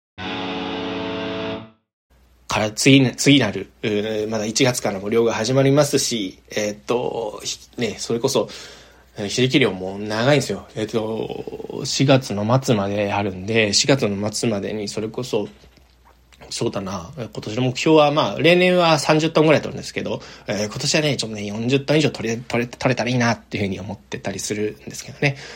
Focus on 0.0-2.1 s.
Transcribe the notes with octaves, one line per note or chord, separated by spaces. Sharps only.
F#2 A2